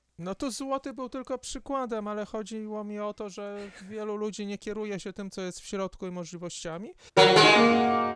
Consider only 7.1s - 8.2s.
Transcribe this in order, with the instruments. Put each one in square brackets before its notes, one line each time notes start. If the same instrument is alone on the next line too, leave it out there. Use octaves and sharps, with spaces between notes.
[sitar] F#3 [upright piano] A#4
[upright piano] F#4
[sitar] G#3
[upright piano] D#4
A#3